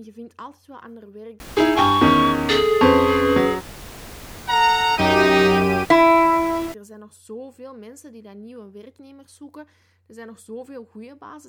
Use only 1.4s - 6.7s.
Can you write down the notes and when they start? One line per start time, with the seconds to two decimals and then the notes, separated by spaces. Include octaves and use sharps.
1.57 D#4 E4 G#4
1.77 G2 G5 G#5 C#6
2.01 E2 D#3 C#4
2.49 G#4 A4
2.81 F2 C#4 B4 C5
3.36 F#3
4.49 A4 F#5 A#5
4.98 F#2 D#4 G4 D#7
5.90 E4